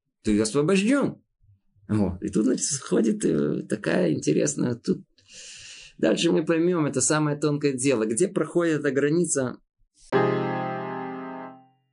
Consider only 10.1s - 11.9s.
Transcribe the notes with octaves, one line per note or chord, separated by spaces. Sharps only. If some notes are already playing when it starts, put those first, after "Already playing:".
C3 F3 G#3 C4 D#4 G#4